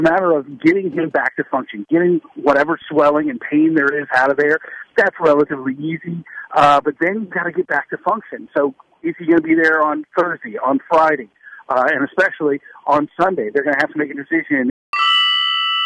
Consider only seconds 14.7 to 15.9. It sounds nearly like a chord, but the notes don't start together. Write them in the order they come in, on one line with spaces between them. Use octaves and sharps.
D6 B6 E6 F#7